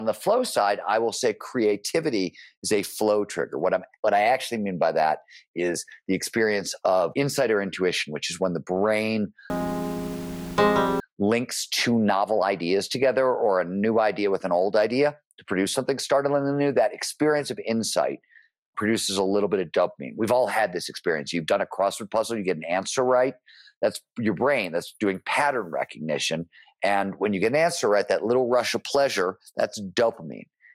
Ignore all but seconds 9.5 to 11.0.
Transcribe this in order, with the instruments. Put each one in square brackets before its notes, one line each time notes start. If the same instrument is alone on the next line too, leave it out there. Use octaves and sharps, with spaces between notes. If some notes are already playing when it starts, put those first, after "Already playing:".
Already playing: [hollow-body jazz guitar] G2 F3 C4 G4 [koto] G#3
[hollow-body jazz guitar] F3 C4 G4 C5 [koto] G#3
[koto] G3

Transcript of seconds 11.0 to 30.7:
links two novel ideas together or a new idea with an old idea to produce something startlingly new. That experience of insight produces a little bit of dopamine. We've all had this experience. You've done a crossword puzzle, you get an answer right. That's your brain that's doing pattern recognition. And when you get an answer right, that little rush of pleasure, that's dopamine.